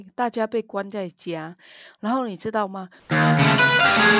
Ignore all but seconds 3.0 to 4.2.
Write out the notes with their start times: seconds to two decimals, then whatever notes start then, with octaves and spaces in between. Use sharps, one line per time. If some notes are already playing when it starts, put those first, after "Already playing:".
3.11 D#2
3.39 C#3 A3
3.59 B4
3.81 G4 F5
3.97 A3 G#4